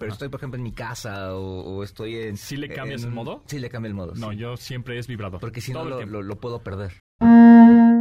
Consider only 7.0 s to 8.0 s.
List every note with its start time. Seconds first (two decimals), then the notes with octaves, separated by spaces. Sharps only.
7.22 A#3